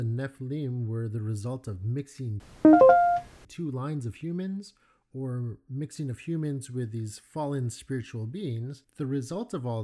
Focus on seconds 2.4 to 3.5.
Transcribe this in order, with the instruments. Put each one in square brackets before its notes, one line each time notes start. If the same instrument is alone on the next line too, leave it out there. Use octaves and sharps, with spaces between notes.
[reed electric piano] D#4
F5
C5
F5